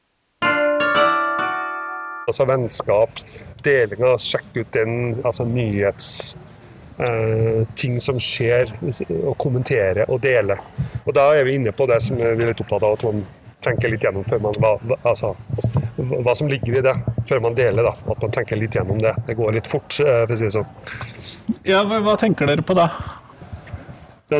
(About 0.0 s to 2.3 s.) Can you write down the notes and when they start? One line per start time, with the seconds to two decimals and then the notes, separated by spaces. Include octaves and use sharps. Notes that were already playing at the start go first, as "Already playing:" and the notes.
0.42 D4 F4
0.80 C#5 D6 F6 A6
0.94 E4 D5 F#5 A5 D6 G6
1.38 F#4 D#6 D7